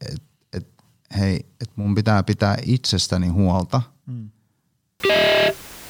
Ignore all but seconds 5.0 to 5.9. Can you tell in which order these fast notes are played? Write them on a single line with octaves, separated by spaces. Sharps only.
G4 D#5 E5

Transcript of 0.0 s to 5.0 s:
et, et, hei, että mun pitää pitää itsestäni huolta, Mm.